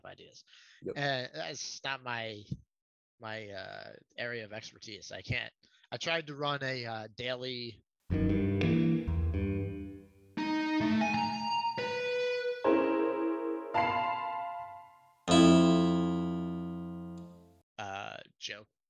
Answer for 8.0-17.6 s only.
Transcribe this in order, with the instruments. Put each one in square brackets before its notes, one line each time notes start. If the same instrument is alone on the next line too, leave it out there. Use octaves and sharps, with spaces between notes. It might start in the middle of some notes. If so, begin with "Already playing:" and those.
[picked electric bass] F1 F#2 A2 D#3
G2
E3 A#3
E2
G2
[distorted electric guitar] D#4
A3
G#5
A#5
B4
[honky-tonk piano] C#4 E4 G#4 A#4 C5
F5 A5 B5 C6 C7
[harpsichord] F2 E4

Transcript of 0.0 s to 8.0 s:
ideas. Yep. And that's not my my uh, area of expertise. I can't. I tried to run a uh, daily